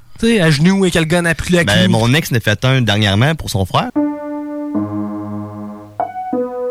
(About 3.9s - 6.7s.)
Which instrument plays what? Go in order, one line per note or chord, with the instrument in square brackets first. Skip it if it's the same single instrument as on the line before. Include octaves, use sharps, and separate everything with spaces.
[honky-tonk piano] D4
G#2
F#5
B3